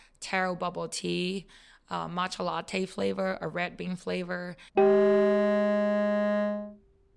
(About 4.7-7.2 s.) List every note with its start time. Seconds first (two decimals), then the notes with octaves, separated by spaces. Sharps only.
4.77 G#3 G4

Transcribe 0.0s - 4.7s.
taro bubble tea, uh, matcha latte flavor, a red bean flavor,